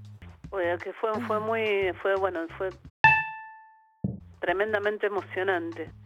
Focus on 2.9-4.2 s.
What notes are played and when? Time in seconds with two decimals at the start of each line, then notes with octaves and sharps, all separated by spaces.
3.04 A5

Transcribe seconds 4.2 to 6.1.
tremendamente emocionante,